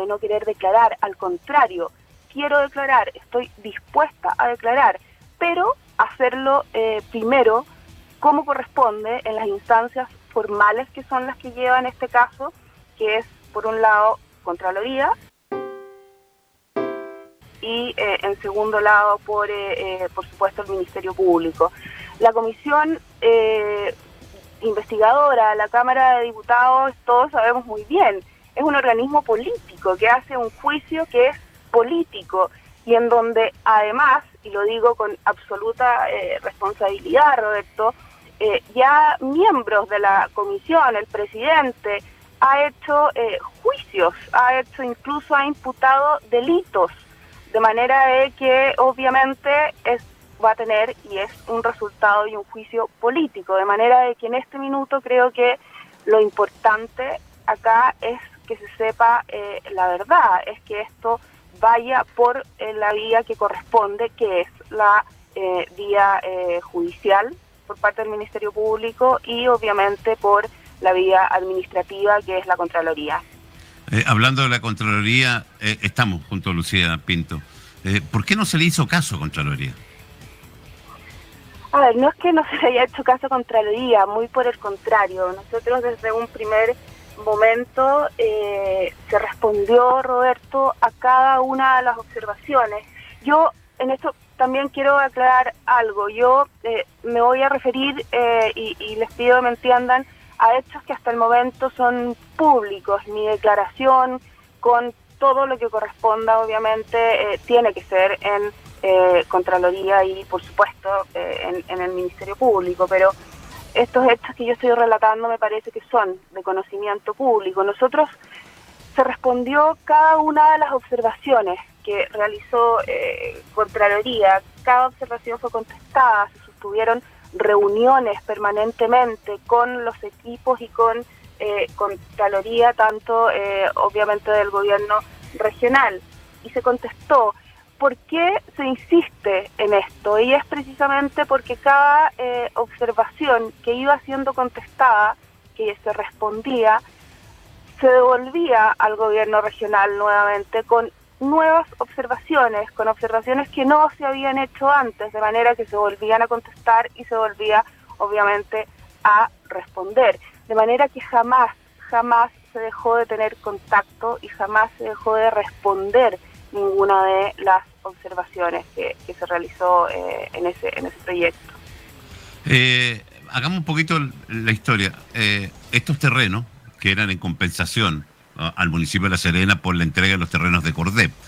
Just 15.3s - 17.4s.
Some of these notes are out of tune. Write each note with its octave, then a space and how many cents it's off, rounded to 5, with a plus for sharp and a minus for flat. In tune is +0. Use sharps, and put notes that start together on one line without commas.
G4 +0 C5 +0 G5 +0
E4 +0 G4 +0 C5 +0